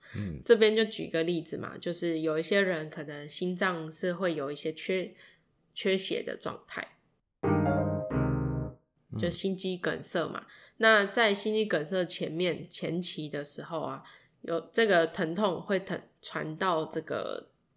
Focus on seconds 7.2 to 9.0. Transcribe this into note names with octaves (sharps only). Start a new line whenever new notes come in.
G2 D#3 G#3 D#4 G4 A#4
C#5 F5
C5 D#5
C#2 C3 D#3 G#3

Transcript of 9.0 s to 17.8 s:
就心肌梗塞嘛。嗯、那在心肌梗塞前面前期的时候啊，有这个疼痛会疼传到这个